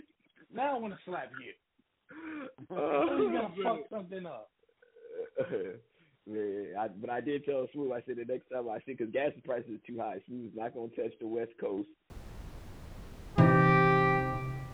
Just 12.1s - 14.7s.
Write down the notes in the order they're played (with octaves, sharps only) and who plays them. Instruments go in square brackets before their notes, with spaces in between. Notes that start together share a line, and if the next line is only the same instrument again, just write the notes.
[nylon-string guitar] C3 D#4 [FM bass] E3 [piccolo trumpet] G4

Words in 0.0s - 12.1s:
Now I want to slap you. You gotta fuck something up. Man, I, but I did tell Smooth. I said the next time I see because gas prices are too high. Smooth's not gonna touch the West Coast.